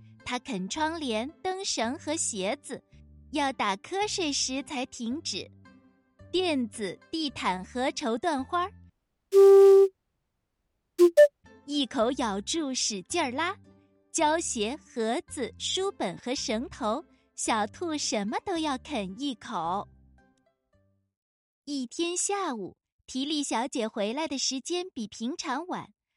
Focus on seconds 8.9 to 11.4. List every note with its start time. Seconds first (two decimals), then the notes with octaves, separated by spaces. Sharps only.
9.34 G4
10.99 F4
11.18 D5